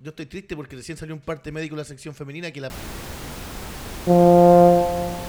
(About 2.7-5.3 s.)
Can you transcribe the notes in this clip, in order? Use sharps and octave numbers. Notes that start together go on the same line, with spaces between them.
F3